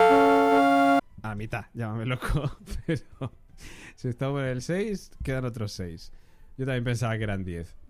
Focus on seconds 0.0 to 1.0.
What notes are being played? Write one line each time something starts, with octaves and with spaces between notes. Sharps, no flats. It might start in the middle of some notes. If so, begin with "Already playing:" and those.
Already playing: A4 F5
C#4
C#4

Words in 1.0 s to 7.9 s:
a mitad, llámame loco, pero si estamos en el 6, quedan otros 6. Yo también pensaba que eran 10.